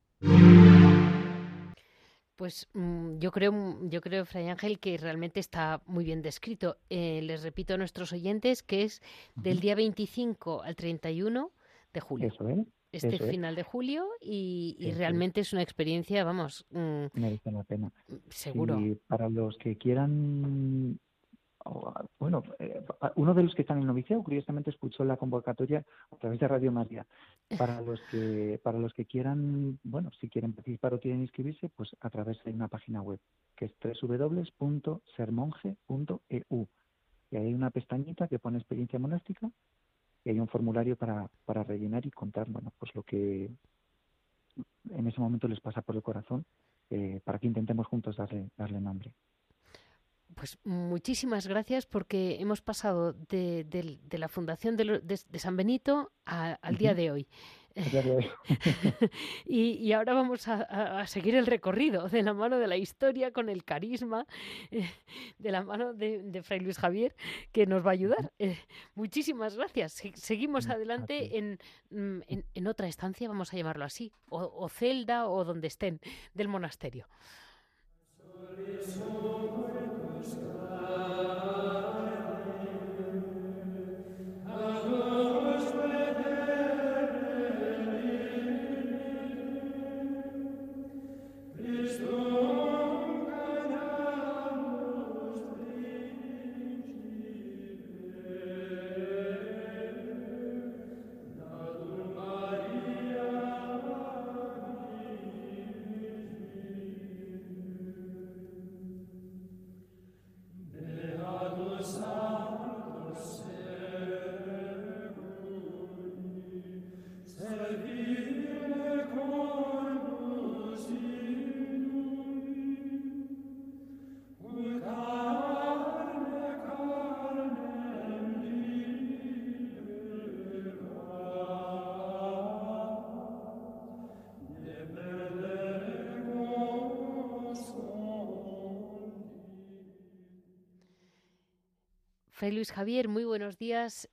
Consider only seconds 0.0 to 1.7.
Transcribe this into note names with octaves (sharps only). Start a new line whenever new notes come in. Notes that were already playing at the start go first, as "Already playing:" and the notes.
G2 D3 F3 A#4
A4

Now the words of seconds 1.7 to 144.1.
Pues mm, yo creo, yo creo, Fray Ángel, que realmente está muy bien descrito. Eh, les repito a nuestros oyentes que es del día 25 al 31 de julio. Eso es. Este final de julio y, realmente es una experiencia, vamos. Mm, Merece la pena. Seguro. Y para los que quieran bueno, eh, uno de los que están en noviciado curiosamente escuchó la convocatoria a través de Radio María. Para los que para los que quieran, bueno, si quieren participar o quieren inscribirse, pues a través de una página web que es www.sermonje.eu. Y ahí hay una pestañita que pone experiencia monástica y hay un formulario para, para rellenar y contar, bueno, pues lo que en ese momento les pasa por el corazón eh, para que intentemos juntos darle, darle nombre. Pues muchísimas gracias porque hemos pasado de, la fundación de, San Benito al día de hoy. y, ahora vamos a, seguir el recorrido de la mano de la historia con el carisma eh, de la mano de, Fray Luis Javier que nos va a ayudar. Eh, muchísimas gracias. seguimos adelante mm, en, en, otra estancia, vamos a llamarlo así, o celda o donde estén del monasterio. Jerusalem. Fray Luis Javier, muy buenos días.